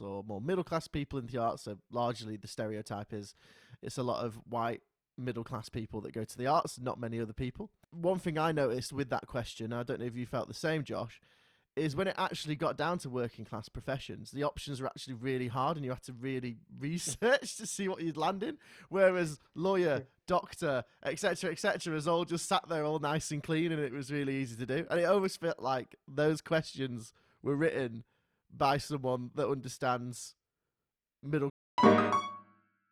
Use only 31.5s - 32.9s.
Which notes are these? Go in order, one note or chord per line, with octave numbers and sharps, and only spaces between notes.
B5
G#2 G3 A#3 D#4 C#6
D#6
C#6